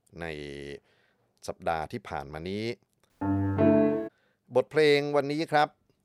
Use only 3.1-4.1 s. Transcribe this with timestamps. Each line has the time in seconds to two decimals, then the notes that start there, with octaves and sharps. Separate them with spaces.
3.21 G2
3.57 D3 A3 E4